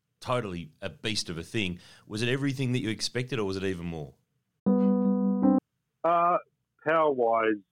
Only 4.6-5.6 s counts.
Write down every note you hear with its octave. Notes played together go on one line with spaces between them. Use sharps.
G3 B3
G3
C4 D4